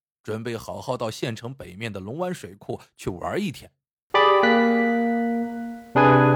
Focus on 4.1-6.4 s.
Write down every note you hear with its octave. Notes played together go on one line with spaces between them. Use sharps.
G4 G#4 D5 B5 D6
A#3 F#6 B6
C3 D4 G#4 B4 G#5